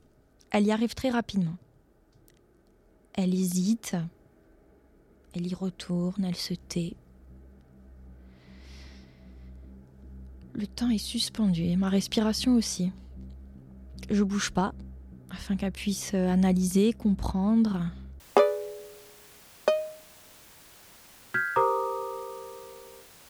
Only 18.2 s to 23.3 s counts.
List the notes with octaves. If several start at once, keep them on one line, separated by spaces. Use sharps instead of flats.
G#4 B4 D5
D#5
F6 G6 G#6 B6
G4 A#4 C5 A#5 D6 D#6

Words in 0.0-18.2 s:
Elle y arrive très rapidement. Elle hésite, elle y retourne, elle se tait. Le temps est suspendu et ma respiration aussi. Je bouge pas afin qu'elle puisse analyser, comprendre,